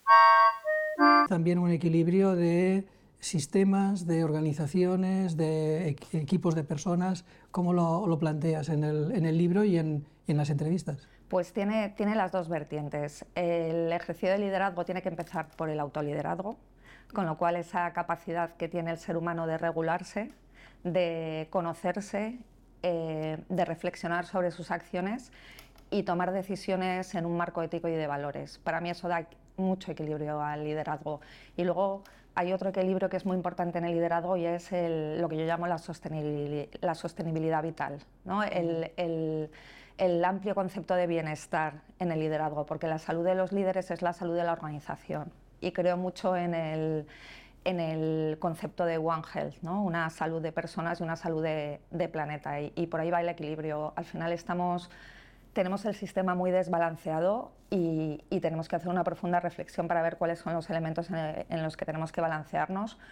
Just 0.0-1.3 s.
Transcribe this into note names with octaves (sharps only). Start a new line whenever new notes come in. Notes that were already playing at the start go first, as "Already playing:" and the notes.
E5 A#5 C#6 G6
D#5
D4 F4 G6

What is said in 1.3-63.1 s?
también a un equilibrio de sistemas, de organizaciones, de equipos de personas? ¿Cómo lo, lo planteas en el, en el, libro y en, en, las entrevistas? Pues tiene, tiene las dos vertientes. El ejercicio de liderazgo tiene que empezar por el autoliderazgo, con lo cual esa capacidad que tiene el ser humano de regularse, de conocerse, eh, de reflexionar sobre sus acciones y tomar decisiones en un marco ético y de valores. Para mí eso da mucho equilibrio al liderazgo. Y luego hay otro equilibrio que es muy importante en el liderazgo y es el, lo que yo llamo la sostenibilidad, la sostenibilidad vital, ¿no? el, el, el, amplio concepto de bienestar en el liderazgo, porque la salud de los líderes es la salud de la organización. Y creo mucho en el, en el concepto de One Health, ¿no? una salud de personas y una salud de, planeta. Y, por ahí va el equilibrio. Al final estamos, tenemos el sistema muy desbalanceado y, tenemos que hacer una profunda reflexión para ver cuáles son los elementos en, los que tenemos que balancearnos